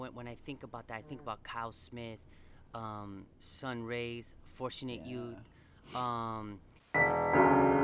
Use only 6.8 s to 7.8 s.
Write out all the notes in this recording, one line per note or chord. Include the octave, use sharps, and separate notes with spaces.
E1 B6
D2 C#3 F#3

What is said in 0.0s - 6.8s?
when, when i think about that i think about kyle smith um, sun rays fortunate youth um,